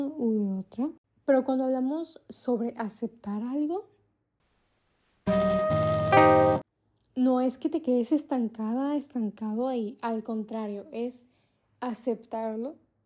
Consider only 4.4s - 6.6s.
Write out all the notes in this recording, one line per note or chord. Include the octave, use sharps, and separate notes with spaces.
D#1 F#3 G3 D#5
F#2 A2 D#3
D#4 G4 C5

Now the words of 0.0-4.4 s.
u de otra. Pero cuando hablamos sobre aceptar algo